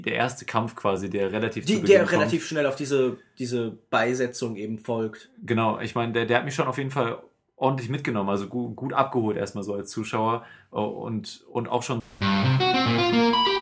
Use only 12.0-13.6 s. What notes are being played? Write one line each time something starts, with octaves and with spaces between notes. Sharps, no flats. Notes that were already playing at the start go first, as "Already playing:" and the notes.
G2
C3
F#4
C4
A#2
F4
A#3
B5
G4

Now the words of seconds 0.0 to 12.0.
der erste Kampf quasi, der relativ Die, der kommt. relativ schnell auf diese, diese Beisetzung eben folgt. Genau, ich meine, der, der hat mich schon auf jeden Fall ordentlich mitgenommen, also gut, gut abgeholt erstmal so als Zuschauer äh, und, und auch schon